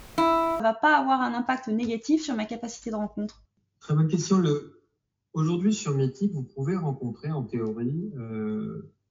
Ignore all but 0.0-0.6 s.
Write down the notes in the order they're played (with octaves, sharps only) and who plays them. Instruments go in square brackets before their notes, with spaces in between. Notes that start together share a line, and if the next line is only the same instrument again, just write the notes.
[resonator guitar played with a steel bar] E4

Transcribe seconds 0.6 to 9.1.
va pas avoir un impact négatif sur ma capacité de rencontre. Très bonne question. Le... Aujourd'hui sur Mythique vous pouvez rencontrer en théorie euh,